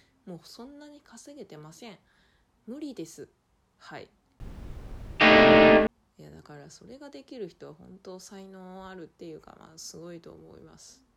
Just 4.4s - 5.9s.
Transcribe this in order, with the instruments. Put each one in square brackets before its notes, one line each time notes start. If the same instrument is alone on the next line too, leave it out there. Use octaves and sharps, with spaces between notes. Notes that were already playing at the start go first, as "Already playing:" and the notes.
[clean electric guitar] A3 A#3 D4 D#4 G4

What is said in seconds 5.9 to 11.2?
いやだからそれができる人は本当才能あるっていうかまあすごいと思います。